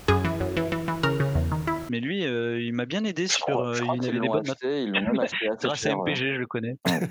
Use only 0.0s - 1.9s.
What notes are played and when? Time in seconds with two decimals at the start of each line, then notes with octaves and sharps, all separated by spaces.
0.08 F#2 G#4
0.25 E3
0.40 F#2
0.57 E3
0.72 E3
0.88 E3
1.03 C#3 A#4
1.20 C#3
1.35 E2
1.52 D#3
1.67 E4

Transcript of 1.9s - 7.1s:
mais lui, euh, il m'a bien aidé sur. Euh, il avait des bonnes acheté, Ils l'ont même acheté assez Grâce à MPG, je le connais.